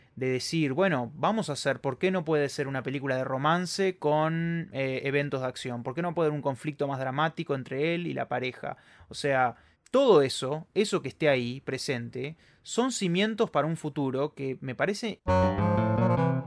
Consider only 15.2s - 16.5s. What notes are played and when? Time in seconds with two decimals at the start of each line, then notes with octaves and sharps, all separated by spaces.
15.28 F#2 F#3
15.43 G2
15.58 G#2 F3
15.77 A2
15.98 A#2 F#3
16.09 F3
16.17 C3 E3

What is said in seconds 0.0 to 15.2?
decir, bueno, vamos a hacer, ¿por qué no puede ser una película de romance con eh, eventos de acción? ¿Por qué no puede haber un conflicto más dramático entre él y la pareja? O sea, todo eso, eso que esté ahí presente, son cimientos para un futuro que me parece